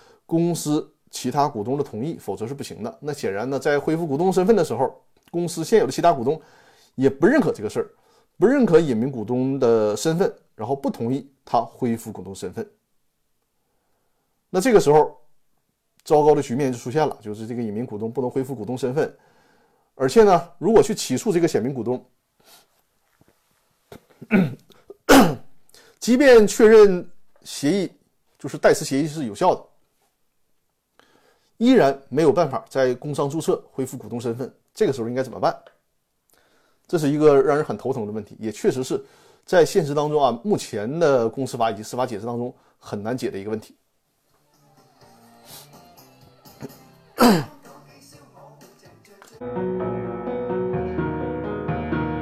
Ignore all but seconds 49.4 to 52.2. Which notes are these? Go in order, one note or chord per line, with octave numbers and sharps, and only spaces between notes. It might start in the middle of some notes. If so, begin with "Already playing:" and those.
Already playing: A#1 A#2 B3
F#3
A#1
A#2
B3
F#3
D#2
D#3
B3
G#3
D#2
D#3